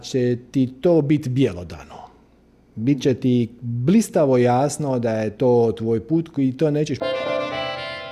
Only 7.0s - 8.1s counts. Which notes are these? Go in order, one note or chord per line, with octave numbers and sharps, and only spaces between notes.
F4 C5 E5
D4
D5
D4 C5 E5
D4
E4 E5 G5
F4